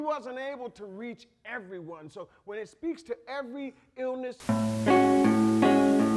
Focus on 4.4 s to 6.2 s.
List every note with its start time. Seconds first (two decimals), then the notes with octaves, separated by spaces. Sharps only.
4.49 A2
4.86 G#3 C#4 F#4
5.24 A2
5.62 G#3 C#4 F#4
6.00 A2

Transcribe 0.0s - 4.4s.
wasn't able to reach everyone. So, when it speaks to every illness